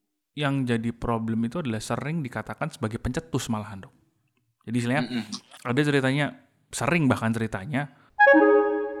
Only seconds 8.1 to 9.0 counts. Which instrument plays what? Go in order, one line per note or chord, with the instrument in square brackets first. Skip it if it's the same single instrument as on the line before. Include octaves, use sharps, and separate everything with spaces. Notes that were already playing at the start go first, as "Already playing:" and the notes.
[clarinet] G#5
C#5
D#4
G#4